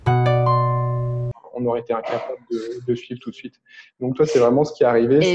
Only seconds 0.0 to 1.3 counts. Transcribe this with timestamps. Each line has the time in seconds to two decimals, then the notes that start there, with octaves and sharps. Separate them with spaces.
0.06 B2 F#5
0.26 D5
0.46 C6